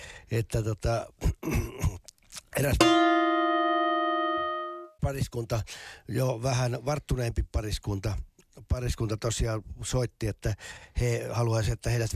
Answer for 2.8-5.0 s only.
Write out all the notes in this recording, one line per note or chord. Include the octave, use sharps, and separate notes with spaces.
E4 F4 D#5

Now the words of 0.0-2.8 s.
että tota, eräs